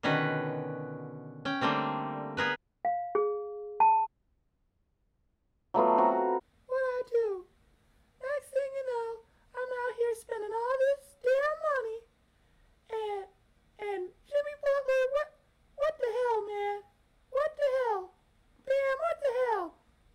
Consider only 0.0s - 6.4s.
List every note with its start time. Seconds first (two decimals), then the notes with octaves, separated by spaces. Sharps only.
0.03 B2 D3 D#3 C#4 F#4 B4
1.45 C#4 G5
1.61 D3 G3 A3 A#3 C4
2.37 B3 G#4 A#4 B4
2.85 F5
3.15 G#4
3.80 A5
5.74 F#3 A3 B3 F4
5.98 C4 F#4 A#5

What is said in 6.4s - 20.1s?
What I do? Next thing you know, I'm out here spending all this damn money, and and Jimmy Butler, what what the hell, man? What the hell, Bam? What the hell?